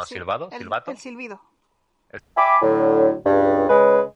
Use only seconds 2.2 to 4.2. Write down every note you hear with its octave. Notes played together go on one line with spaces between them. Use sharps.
E5 G5 G#5 B5 D6
A2 D3 F#3
C#2 G2
C#3 G#3 B4